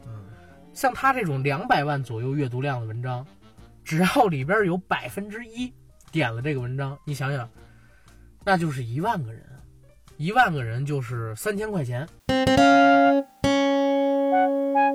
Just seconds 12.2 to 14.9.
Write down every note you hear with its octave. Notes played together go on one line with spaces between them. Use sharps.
C4
C4
C#4 F5
C#4
F#5
G#5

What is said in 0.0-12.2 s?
嗯，像他这种两百万左右阅读量的文章，只要里边有百分之一点了这个文章，你想想，那就是一万个人，一万个人就是三千块钱。